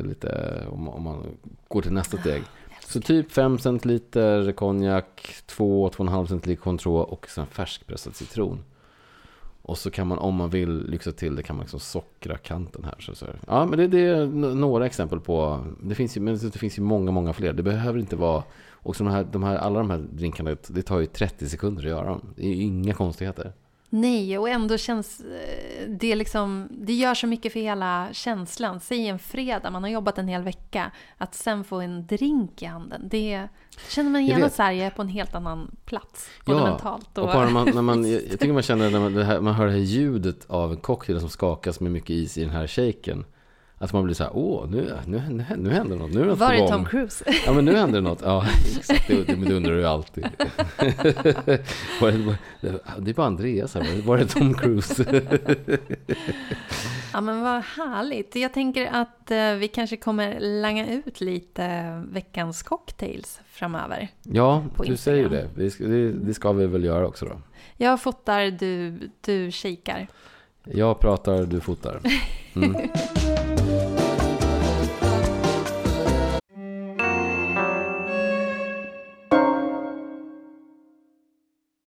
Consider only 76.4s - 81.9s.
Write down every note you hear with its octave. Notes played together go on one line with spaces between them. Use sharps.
G3
F2 A#3 F4 F#4 E7
F#3 G3
G#3 C#5
C#4 D#4 C5 F5 C#6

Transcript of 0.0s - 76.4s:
lite, om, om man går till nästa steg. Så typ 5 centiliter konjak, 2-2,5 centiliter Cointreau och sen färskpressad citron. Och så kan man, om man vill lyxa till det, kan man liksom sockra kanten här. Så, så. Ja, men det, det är några exempel på, det finns ju, men det finns ju många, många fler. Det behöver inte vara, och så de här, de här, alla de här drinkarna, det tar ju 30 sekunder att göra dem. Det är ju inga konstigheter. Nej, och ändå känns eh, det liksom... Det gör så mycket för hela känslan. Säg en fredag, man har jobbat en hel vecka. Att sen få en drink i handen, det känner man vet. så här, jag är på en helt annan plats. Både mentalt och... och bara man, när man, jag, tycker man känner när man, här, man hör det här ljudet av en cocktail som skakas med mycket is i den här shaken. Att man blir så här, åh, nu, nu, nu, nu händer något, nu är något Var är. Tom Cruise? Ja, men nu händer det något. Ja, exakt. Det, det, undrar du alltid. Var det, var, det är bara Andreas här. Var är Tom Cruise? Ja, men vad härligt. Jag tänker att eh, vi kanske kommer langa ut lite veckans cocktails framöver. Ja, du säger det. Ska, det. Det ska vi väl göra också då. Jag fotar, du, du kikar. Jag pratar, du fotar. Mm.